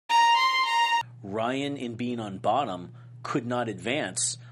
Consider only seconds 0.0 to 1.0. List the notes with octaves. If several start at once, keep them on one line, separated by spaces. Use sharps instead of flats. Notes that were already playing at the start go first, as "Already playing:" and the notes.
A#5
C6
A#5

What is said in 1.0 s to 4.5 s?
Ryan, in being on bottom, could not advance